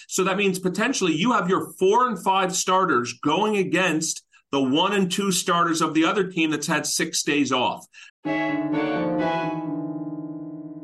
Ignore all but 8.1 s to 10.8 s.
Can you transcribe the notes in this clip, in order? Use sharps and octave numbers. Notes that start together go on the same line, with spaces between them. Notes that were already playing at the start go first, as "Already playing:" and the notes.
D#3 G#4 C#5 E5
D3
D#3 A#3 D4 F#4 A4 C#5
F3
D#3
E3 F#4 B4 E5 G#5
D#3
D3